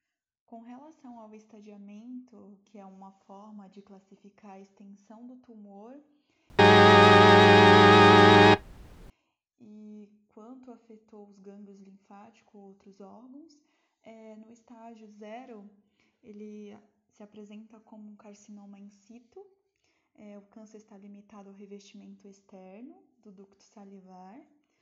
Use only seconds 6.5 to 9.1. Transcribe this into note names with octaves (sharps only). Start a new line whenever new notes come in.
G#2 F#3 D#4 G4 G#4 A#5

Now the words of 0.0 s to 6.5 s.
Com relação ao estadiamento, que é uma forma de classificar a extensão do tumor